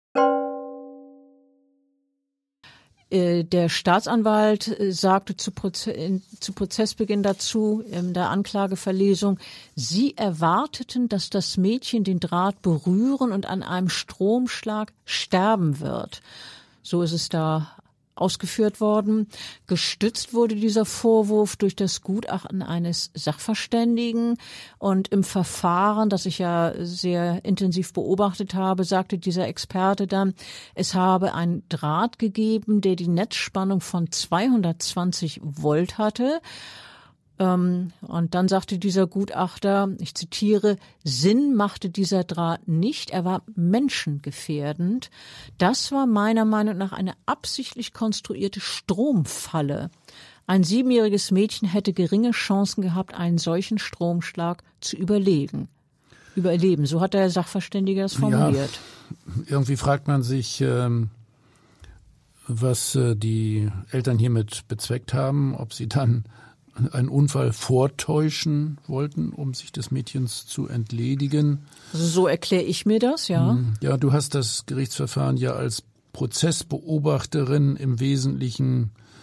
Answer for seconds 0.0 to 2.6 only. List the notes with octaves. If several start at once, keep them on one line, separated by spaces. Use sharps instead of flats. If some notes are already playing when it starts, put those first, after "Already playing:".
C#4 B4 C5 D5 G5 C6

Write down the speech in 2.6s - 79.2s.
Äh, der Staatsanwalt äh, sagte zu, Proze zu Prozessbeginn dazu in der Anklageverlesung, sie erwarteten, dass das Mädchen den Draht berühren und an einem Stromschlag sterben wird. So ist es da ausgeführt worden. Gestützt wurde dieser Vorwurf durch das Gutachten eines Sachverständigen und im Verfahren, das ich ja sehr intensiv beobachtet habe, sagte dieser Experte dann, es habe einen Draht gegeben, der die Netzspannung von 220 Volt hatte und dann sagte dieser Gutachter, ich zitiere, Sinn machte dieser Draht nicht, er war menschengefährdend. Das war meiner Meinung nach eine absichtlich konstruierte Stromfalle. Ein siebenjähriges Mädchen hätte geringe Chancen gehabt, einen solchen Stromschlag zu überlegen. Überleben, so hat der Sachverständige das formuliert. Ja, irgendwie fragt man sich, ähm, was äh, die Eltern hiermit bezweckt haben, ob sie dann einen Unfall vortäuschen wollten, um sich des Mädchens zu entledigen. Also so erkläre ich mir das, ja. Hm, ja, du hast das Gerichtsverfahren ja als Prozessbeobachterin im Wesentlichen